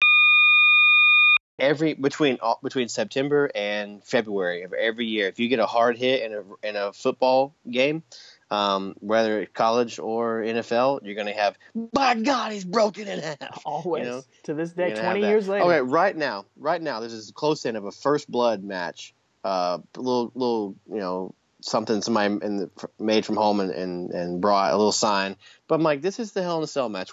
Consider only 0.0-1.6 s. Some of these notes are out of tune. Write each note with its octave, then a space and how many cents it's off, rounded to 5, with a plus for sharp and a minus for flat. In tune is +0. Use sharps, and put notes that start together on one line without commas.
D#6 -35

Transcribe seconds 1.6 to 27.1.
every between all- between September and February of every year. If you get a hard hit in a in a football game, um, whether it's college or NFL, you're going to have. By God, he's broken in half. Always You know? to this day, You're gonna have twenty years later. Okay, right now, right now, this is the close end of a first blood match. Uh, little, little, you know, something somebody in the, made from home and, and, and brought a little sign. But I'm like, this is the Hell in a Cell match.